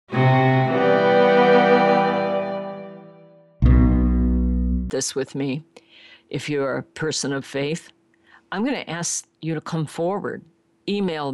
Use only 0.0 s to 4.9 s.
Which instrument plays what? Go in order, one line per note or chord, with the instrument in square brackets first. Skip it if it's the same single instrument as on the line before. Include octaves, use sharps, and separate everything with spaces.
[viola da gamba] C3 F#4
[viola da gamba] E3 G3 D5 [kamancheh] B3 G5
[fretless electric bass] B1 B2